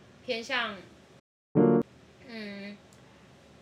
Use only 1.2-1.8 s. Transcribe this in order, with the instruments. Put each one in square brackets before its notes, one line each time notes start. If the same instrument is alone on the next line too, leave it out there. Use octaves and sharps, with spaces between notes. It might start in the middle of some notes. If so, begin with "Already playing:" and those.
[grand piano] D3 F#3 A#3 D4 F4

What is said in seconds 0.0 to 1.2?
偏向，